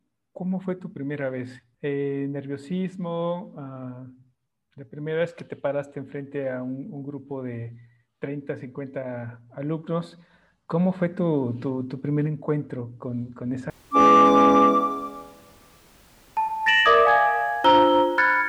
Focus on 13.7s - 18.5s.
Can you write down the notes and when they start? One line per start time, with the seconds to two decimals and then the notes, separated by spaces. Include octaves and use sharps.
13.93 E2 G#3 C#4 D6
16.37 A5
16.66 A6 A#6 D7 E7 F#7
16.85 A#4 D5 E5 D6 D#6 G#6
17.05 F5 G#5 G#6
17.64 D4 F4 C5 A#5 E6 G7
18.18 B5 F6 F#6 G#6 A6 C#7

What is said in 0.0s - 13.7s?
¿Cómo fue tu primera vez? Eh, ¿Nerviosismo? Ah, ¿La primera vez que te paraste enfrente a un, grupo de 30, 50 alumnos? ¿Cómo fue tu, tu, primer encuentro con, con, ese